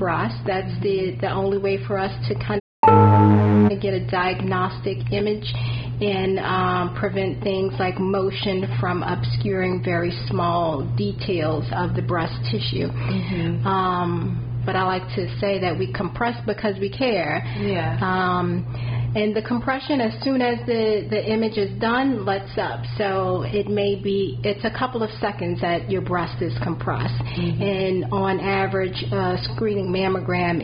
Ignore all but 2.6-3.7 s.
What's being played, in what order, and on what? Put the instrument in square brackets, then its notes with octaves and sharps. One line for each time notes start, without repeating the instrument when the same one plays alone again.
[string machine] G#2 [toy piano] A#4 A5